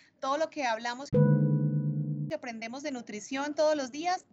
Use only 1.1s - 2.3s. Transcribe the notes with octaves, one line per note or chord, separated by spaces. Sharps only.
D3 D#3 G#3 A#3 B4 C5